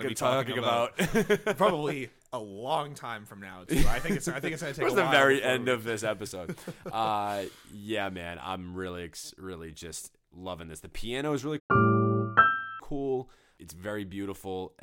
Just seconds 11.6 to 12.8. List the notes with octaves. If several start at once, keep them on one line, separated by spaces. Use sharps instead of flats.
A2 G3 D6 F6
E6 G6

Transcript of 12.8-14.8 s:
cool. It's very beautiful,